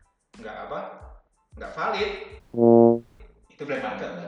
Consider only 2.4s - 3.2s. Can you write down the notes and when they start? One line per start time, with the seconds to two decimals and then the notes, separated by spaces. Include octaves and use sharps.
2.56 A#2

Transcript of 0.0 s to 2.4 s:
enggak apa enggak valid